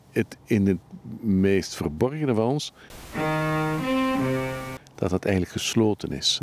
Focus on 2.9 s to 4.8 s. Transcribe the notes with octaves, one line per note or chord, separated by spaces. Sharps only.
D#3
C4
C3